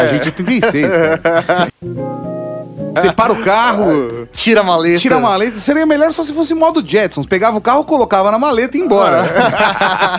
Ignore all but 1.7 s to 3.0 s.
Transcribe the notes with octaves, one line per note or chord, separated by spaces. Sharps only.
B2 F3 F4
D#3 C#4 G#4 C5
F3 D#5
D#3 G#3 D4 C#5